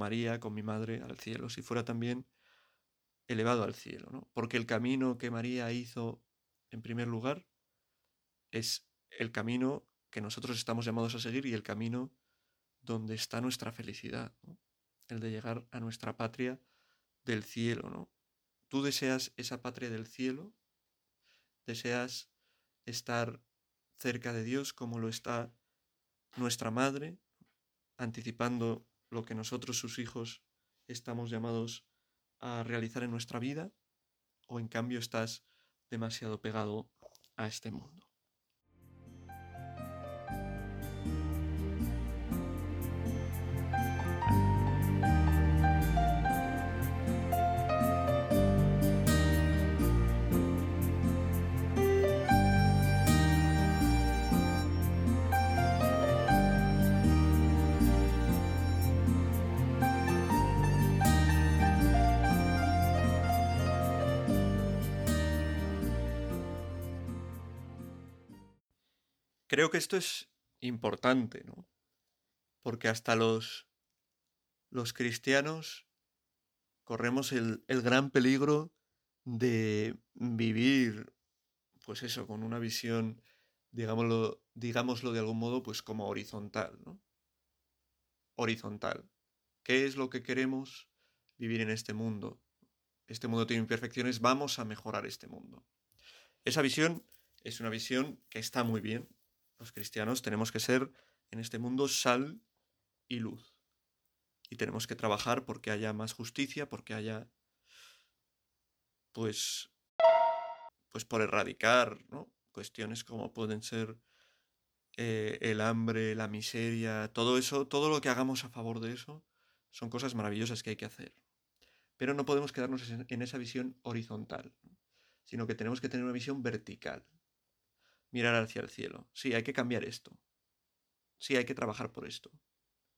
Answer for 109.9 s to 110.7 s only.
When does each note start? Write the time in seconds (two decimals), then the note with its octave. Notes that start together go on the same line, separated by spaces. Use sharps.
110.00 E5
110.04 A#5
110.09 F5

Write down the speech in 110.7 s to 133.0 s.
pues por erradicar ¿no? cuestiones como pueden ser eh, el hambre, la miseria, todo eso, todo lo que hagamos a favor de eso, son cosas maravillosas que hay que hacer. Pero no podemos quedarnos en esa visión horizontal, sino que tenemos que tener una visión vertical. Mirar hacia el cielo. Sí, hay que cambiar esto. Sí, hay que trabajar por esto.